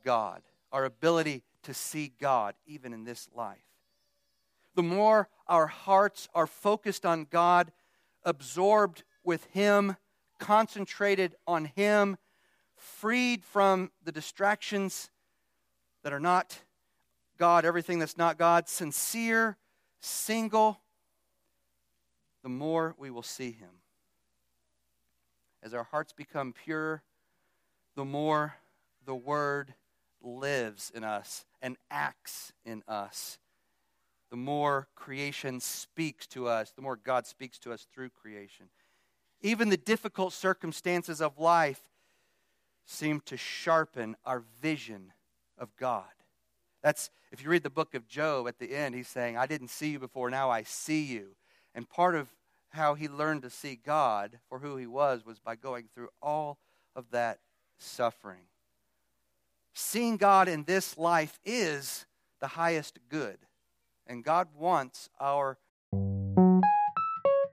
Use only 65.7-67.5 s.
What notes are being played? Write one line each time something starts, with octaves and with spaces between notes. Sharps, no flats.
G2
F#3
G#5
E6
C#5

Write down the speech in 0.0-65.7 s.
God, our ability to see God even in this life. The more our hearts are focused on God, absorbed with Him, concentrated on Him, freed from the distractions that are not God, everything that's not God, sincere single, the more we will see him. As our hearts become pure, the more the word lives in us and acts in us. The more creation speaks to us, the more God speaks to us through creation. Even the difficult circumstances of life seem to sharpen our vision of God. That's, if you read the book of Job at the end, he's saying, I didn't see you before, now I see you. And part of how he learned to see God for who he was was by going through all of that suffering. Seeing God in this life is the highest good. And God wants our